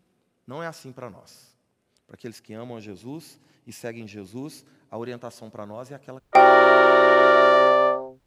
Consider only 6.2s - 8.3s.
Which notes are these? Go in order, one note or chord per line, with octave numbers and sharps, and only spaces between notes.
C3 E4 F#4 A#4 D5 G5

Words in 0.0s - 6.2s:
Não é assim para nós. Para aqueles que amam a Jesus e seguem Jesus, a orientação para nós é aquela